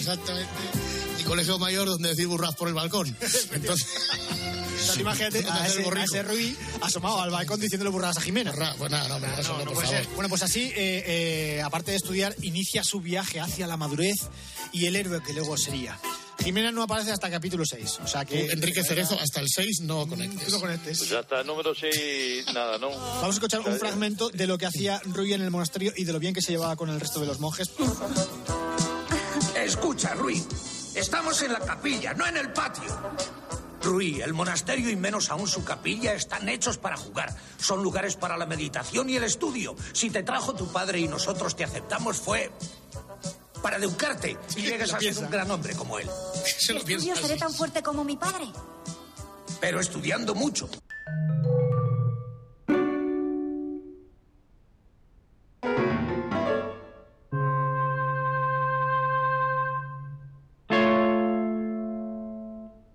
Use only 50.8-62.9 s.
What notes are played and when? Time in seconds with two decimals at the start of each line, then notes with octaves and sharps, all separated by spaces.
50.90 A6
51.07 D#3
51.29 C3
51.44 B4
51.59 A#2
51.72 D6
51.86 A#2
52.70 D4 F#4 D5
55.63 B3 G#4 A#4
55.77 A2 F#3
55.90 D#2
56.08 F3
56.31 G2 E4
56.46 A4 C#5 D5
57.32 C#3 C5
60.70 A3 F4 C#5